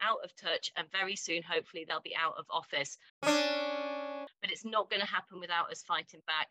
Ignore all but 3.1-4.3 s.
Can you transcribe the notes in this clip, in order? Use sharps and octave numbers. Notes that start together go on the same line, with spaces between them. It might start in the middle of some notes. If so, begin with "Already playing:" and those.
C#4 D4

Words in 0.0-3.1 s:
out of touch, and very soon, hopefully, they'll be out of office.